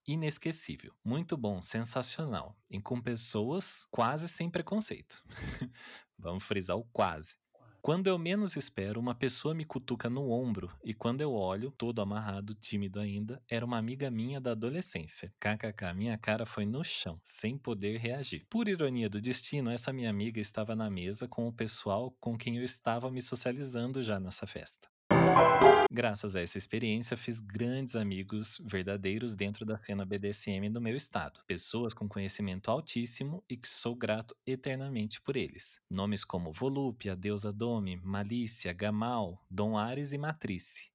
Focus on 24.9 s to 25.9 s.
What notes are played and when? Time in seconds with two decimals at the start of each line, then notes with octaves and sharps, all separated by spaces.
25.11 A1 C3
25.25 C#5 F#5
25.36 B4 E5 G5 C6
25.61 G4 G#4 F5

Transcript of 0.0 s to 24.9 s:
Inesquecível. Muito bom, sensacional. E com pessoas quase sem preconceito. Vamos frisar o quase. Quando eu menos espero, uma pessoa me cutuca no ombro e quando eu olho, todo amarrado, tímido ainda, era uma amiga minha da adolescência. KKK, minha cara foi no chão, sem poder reagir. Por ironia do destino, essa minha amiga estava na mesa com o pessoal com quem eu estava me socializando já nessa festa.